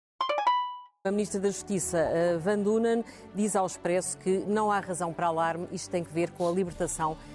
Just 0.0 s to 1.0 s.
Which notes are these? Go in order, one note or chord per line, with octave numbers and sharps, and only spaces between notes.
C6
D5
G#5
B5